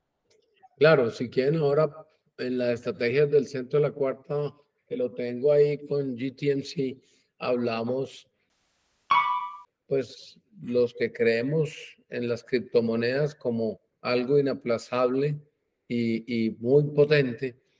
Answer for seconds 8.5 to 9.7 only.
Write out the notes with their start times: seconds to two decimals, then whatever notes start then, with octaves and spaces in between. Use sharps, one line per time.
9.11 C#6
9.15 B5
9.18 D6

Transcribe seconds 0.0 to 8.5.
Claro, si quieren ahora en las estrategias del centro de la cuarta, que lo tengo ahí con GTMC, hablamos,